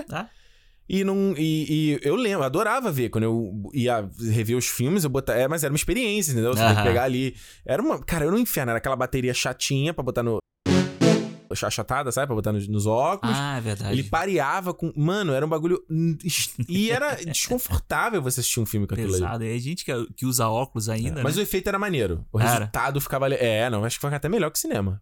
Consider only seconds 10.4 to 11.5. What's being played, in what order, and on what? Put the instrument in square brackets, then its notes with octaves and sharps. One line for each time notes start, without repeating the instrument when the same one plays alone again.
[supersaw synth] F#2 C#3 F#3
C3 E3 A3